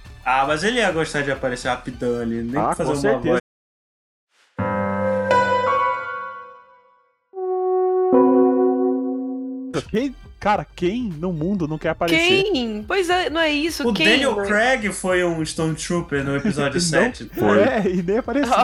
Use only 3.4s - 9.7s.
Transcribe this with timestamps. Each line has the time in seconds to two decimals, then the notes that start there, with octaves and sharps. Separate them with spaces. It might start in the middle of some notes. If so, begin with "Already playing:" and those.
4.59 G2 C5
5.31 B4
5.67 C#6 F6
7.36 F#4
8.13 C4 B4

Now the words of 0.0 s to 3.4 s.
ah, mas ele ia gostar de aparecer rapidão ali, nem ah, fazer com uma certeza.